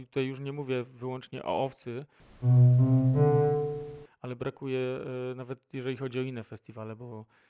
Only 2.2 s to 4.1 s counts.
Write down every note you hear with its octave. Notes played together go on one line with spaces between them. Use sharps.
B2
C3
D3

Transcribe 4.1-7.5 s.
ale brakuje e, nawet jeżeli chodzi o inne festiwale, bo,